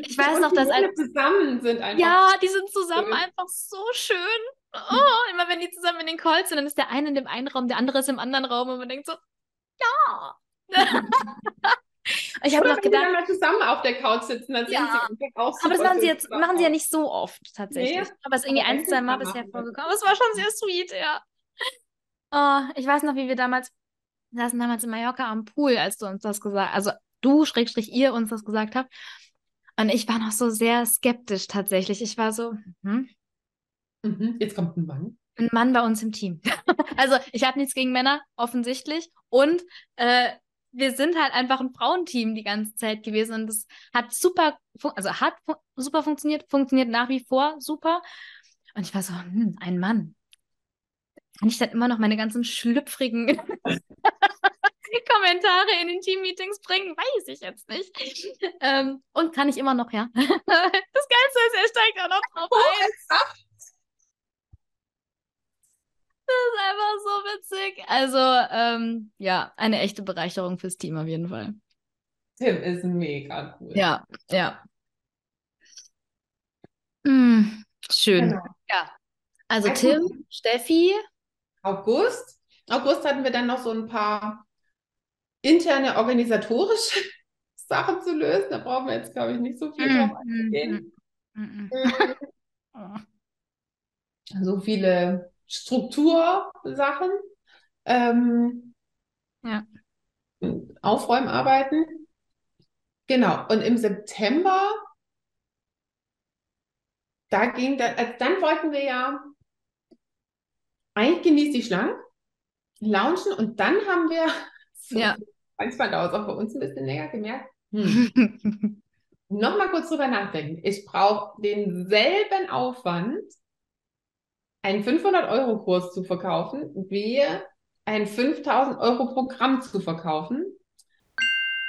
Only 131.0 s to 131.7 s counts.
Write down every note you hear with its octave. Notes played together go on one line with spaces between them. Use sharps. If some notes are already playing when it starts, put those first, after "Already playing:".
G6 C7 F7